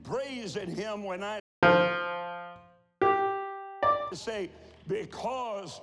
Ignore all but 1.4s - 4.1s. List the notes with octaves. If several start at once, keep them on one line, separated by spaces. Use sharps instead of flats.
F3
G4
D5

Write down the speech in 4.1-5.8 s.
say, because